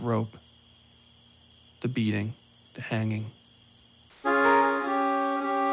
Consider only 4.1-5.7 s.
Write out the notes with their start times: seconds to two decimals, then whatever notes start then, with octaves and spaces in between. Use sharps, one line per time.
4.25 C#4 F4 G#4
4.44 A#4
4.63 G#4
4.82 C#4 G4
5.40 C#4 G4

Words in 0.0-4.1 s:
rope, the beating, the hanging.